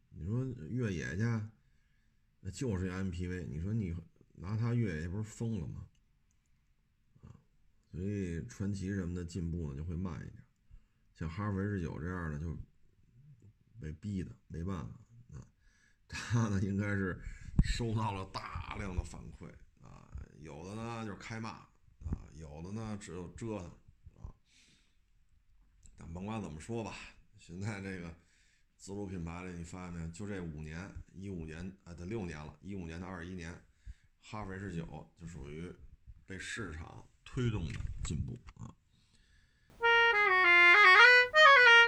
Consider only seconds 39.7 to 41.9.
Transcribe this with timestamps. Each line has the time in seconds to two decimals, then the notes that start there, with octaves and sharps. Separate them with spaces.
39.83 A#4
40.13 G#4
40.29 F#4
40.44 F4
40.74 G#4
40.85 F#4
40.95 G#4
41.00 A#4
41.05 B4
41.36 D#5
41.46 C#5
41.57 B4
41.66 A#4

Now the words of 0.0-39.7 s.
你说越野去，那就是 MPV。你说你拿它越野，不是疯了吗？啊，所以传奇什么的进步呢就会慢一点。像哈弗 H 九这样的就 被逼的没办法啊。他呢应该是收到了大量的反馈啊，有的呢就是开骂啊，有的呢只有折腾啊。但甭管怎么说吧，现在这个。自主品牌里，你发现没？就这五年，一五年啊，得六年了，一五年到二一年，哈弗 H 九就属于 被市场推动的进步啊。